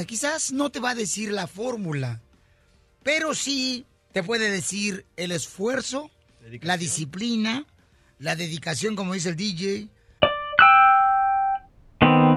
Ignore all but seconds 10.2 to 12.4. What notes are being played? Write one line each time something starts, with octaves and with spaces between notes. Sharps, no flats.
D5
G5 E6 F#6
D#3 B3 C4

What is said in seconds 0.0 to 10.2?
Quizás no te va a decir la fórmula, pero sí te puede decir el esfuerzo, la disciplina, la dedicación, como dice el DJ,